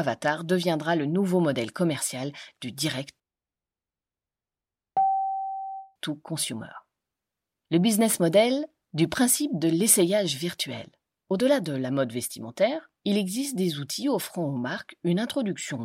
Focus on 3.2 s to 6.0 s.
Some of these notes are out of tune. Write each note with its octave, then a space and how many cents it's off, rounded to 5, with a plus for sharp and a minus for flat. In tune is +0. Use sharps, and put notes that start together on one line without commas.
G5 -20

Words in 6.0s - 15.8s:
to consumer. Le business model du principe de l'essayage virtuel. Au-delà de la mode vestimentaire, il existe des outils offrant aux marques une introduction